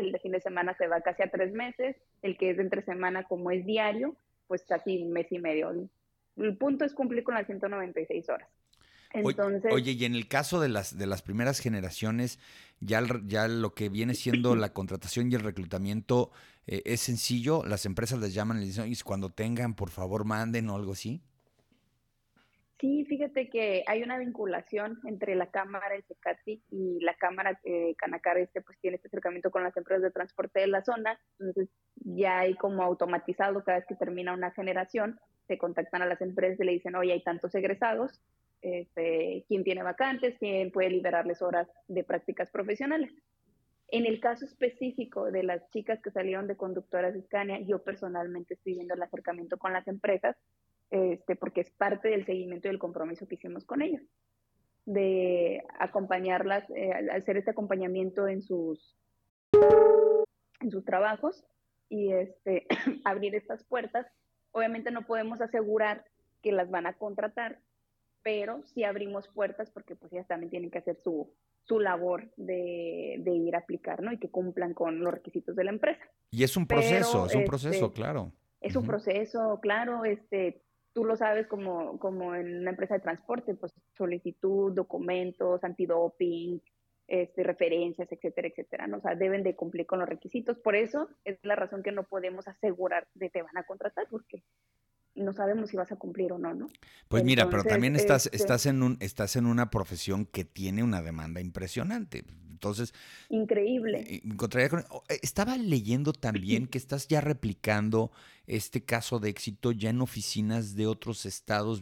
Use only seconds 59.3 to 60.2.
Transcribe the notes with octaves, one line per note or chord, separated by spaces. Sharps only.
G#4
D5
A4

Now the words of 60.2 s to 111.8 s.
en sus trabajos y este, abrir estas puertas. Obviamente no podemos asegurar que las van a contratar, pero sí abrimos puertas porque pues ellas también tienen que hacer su, su labor de, de, ir a aplicar, ¿no? Y que cumplan con los requisitos de la empresa. Y es un proceso, es un proceso, este, claro. Es un proceso, claro, este, tú lo sabes como, como en una empresa de transporte, pues solicitud, documentos, antidoping, este, referencias, etcétera, etcétera. ¿no? O sea, deben de cumplir con los requisitos. Por eso es la razón que no podemos asegurar de te van a contratar, porque no sabemos si vas a cumplir o no, ¿no? Pues mira, pero también estás, este estás, en un, estás en una profesión que tiene una demanda impresionante. Entonces. Increíble. Eh, eh, estaba leyendo también que estás ya replicando este caso de éxito ya en oficinas de otros estados.